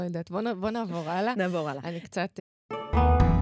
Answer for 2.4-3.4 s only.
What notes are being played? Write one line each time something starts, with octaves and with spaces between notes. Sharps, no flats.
A4 D5
D#2 E3 A#3 B3
F#2 E3 E4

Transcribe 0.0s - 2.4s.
יודעת. בוא נעבור הלאה. נעבור הלאה. אני קצת